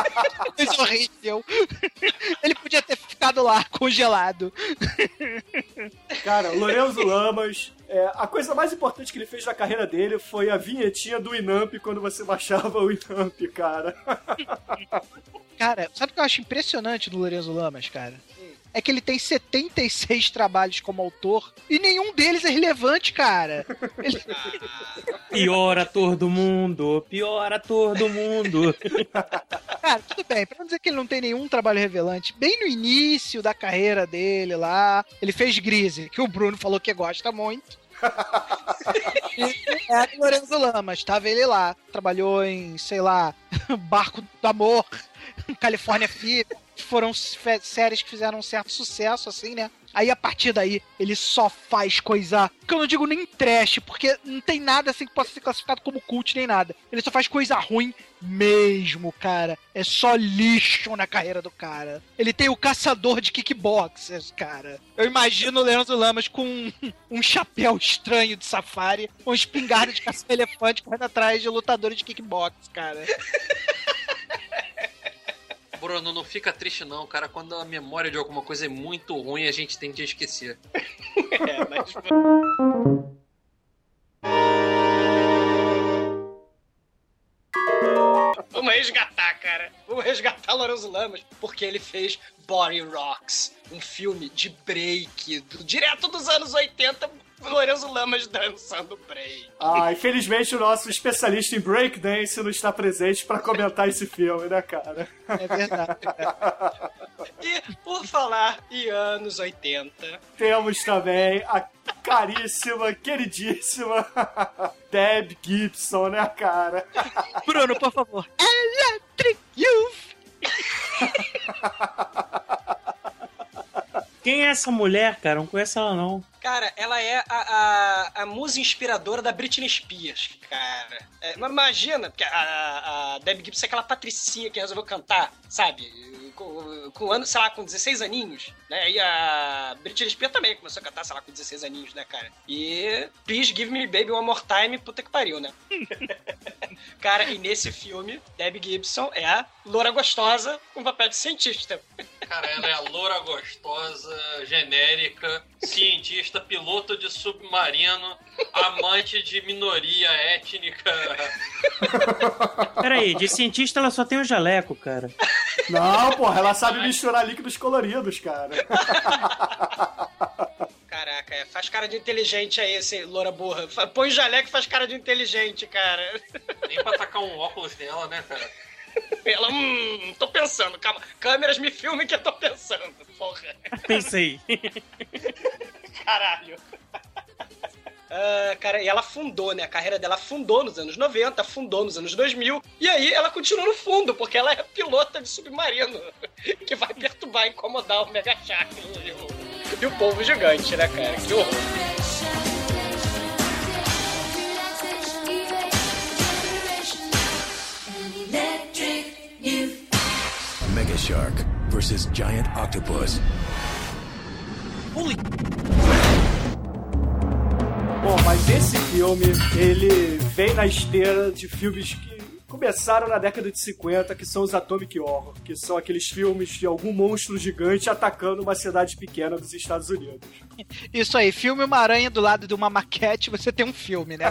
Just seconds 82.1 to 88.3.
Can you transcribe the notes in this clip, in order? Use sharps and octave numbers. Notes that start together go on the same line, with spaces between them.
D#4
D#4
E6
C4
A#3
C#3
G#2 D#4 G4 A#4 D5 A5 B5
F#4 B5 C#6 D6 G#6 B6
G4 A4 A#4 D#5 E5
A#3 G4 C5 D5 D#6
D5 A#5 D6
G#5 A5 B5 C#6 A#6